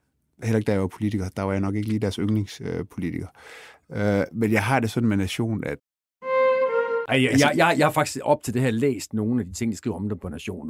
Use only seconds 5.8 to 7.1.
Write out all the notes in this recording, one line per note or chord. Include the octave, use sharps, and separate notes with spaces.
C5
A#4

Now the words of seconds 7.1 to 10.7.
Ej, jeg, altså, jeg, jeg, jeg har faktisk op til det her læst nogle af de ting, de skriver om det på Nation.